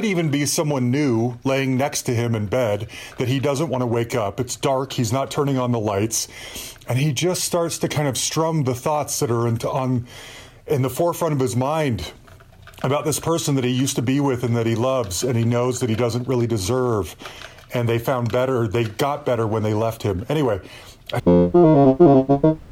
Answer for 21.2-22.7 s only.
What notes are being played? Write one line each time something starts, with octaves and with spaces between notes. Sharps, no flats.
F2
F3
D#3
C#3
C3
F3
C#3
C3
C#3
D#3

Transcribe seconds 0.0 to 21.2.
even be someone new laying next to him in bed that he doesn't want to wake up. It's dark he's not turning on the lights. And he just starts to kind of strum the thoughts that are into, on in the forefront of his mind about this person that he used to be with and that he loves and he knows that he doesn't really deserve. And they found better they got better when they left him. Anyway I